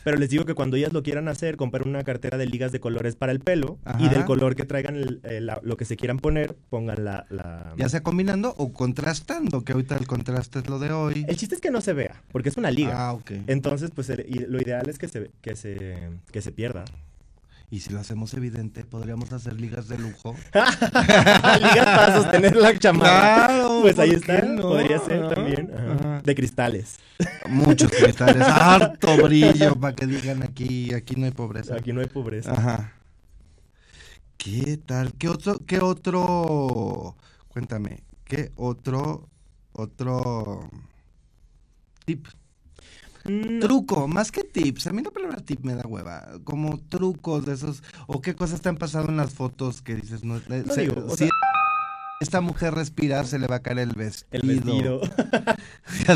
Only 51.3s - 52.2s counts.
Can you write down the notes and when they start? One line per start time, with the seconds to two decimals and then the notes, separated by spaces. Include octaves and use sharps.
51.31 E6
51.43 G5
51.54 D#6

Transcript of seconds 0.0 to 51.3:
Pero les digo que cuando ellas lo quieran hacer, compren una cartera de ligas de colores para el pelo Ajá. y del color que traigan el- el- la- lo que se quieran poner, pongan la... la- Ya sea combinando o contrastando, que ahorita el contraste es lo de hoy. El chiste es que no se vea, porque es una liga. Ah, ok. Entonces, pues el- y lo ideal es que se, que se, que se pierda. Y si lo hacemos evidente, podríamos hacer ligas de lujo. ligas para sostener la chamarra. Claro, Pues ahí ¿por qué está. no? Podría ser Ajá. también. Ajá. De cristales. Muchos cristales, harto brillo para que digan aquí, aquí no hay pobreza. Aquí no hay pobreza. Ajá. ¿Qué tal? ¿Qué otro, qué otro? Cuéntame, ¿qué otro, otro tip? Mm, Truco, más que tips. A mí la palabra tip me da hueva. Como trucos de esos. O qué cosas te han pasado en las fotos que dices, no, eh, No se- digo, o si sea-